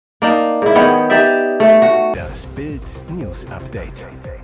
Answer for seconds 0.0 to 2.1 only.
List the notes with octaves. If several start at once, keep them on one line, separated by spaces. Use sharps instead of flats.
A#3 D4 D#4
G#2 E4
D#3 B3 C#5 G5
D#4 G4 D5 E5
A3
F#4